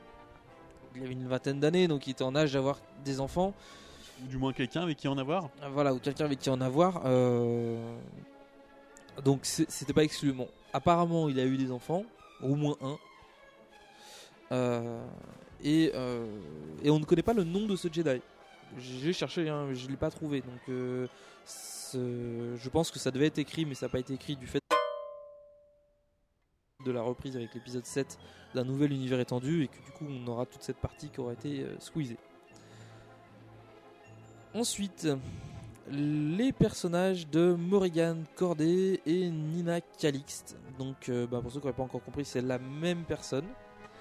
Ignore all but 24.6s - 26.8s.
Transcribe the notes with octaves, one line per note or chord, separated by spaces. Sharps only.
B4 D5 D#5 C6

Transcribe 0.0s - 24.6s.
il avait une vingtaine d'années, donc il était en âge d'avoir des enfants. Ou du moins quelqu'un avec qui en avoir. Voilà, ou quelqu'un avec qui en avoir. euh, Donc c'était pas exclu. Bon, apparemment, il a eu des enfants, au moins un. Euh, et, euh, et on ne connaît pas le nom de ce Jedi. J'ai cherché, hein, je l'ai pas trouvé. Donc euh, je pense que ça devait être écrit, mais ça n'a pas été écrit du fait